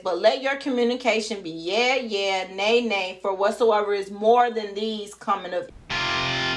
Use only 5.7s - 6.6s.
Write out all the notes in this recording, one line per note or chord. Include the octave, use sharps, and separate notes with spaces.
C3 F4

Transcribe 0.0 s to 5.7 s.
But let your communication be yeah, yeah, nay, nay, for whatsoever is more than these coming of